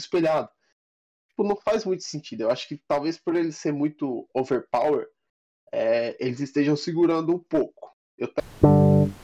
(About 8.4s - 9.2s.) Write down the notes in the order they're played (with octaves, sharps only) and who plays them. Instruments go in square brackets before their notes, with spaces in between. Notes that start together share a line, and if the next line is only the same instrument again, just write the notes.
[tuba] G2 [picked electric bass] D3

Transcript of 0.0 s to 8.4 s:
espelhado. Tipo, não faz muito sentido. Eu acho que talvez por ele ser muito overpower, é, eles estejam segurando um pouco. Eu,